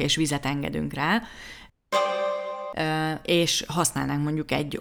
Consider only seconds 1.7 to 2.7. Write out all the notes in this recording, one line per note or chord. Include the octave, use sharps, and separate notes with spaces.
C5 D5 G5 D#6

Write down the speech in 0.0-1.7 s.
és vizet engedünk rá,